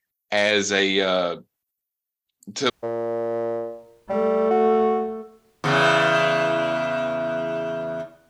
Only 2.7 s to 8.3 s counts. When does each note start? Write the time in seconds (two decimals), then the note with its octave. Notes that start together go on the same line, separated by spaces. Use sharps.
2.83 A#2
4.10 G3 A3
4.51 F#4
5.64 E2 C#3 E3